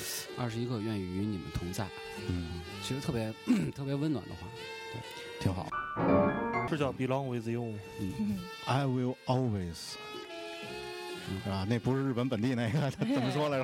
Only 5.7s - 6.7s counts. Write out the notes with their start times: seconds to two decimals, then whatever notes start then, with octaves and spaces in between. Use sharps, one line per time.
5.72 D6 E6 F#6
5.96 F1 B1 C3 E3 B3 C#4
6.08 G1 G#3 A3 C#4 D5 D7
6.24 F4 G#6
6.36 A#3
6.53 B2 F5 C#6 C7